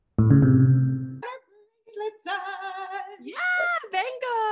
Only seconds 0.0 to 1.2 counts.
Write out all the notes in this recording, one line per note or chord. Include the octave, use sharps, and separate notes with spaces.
A2
C#3
C3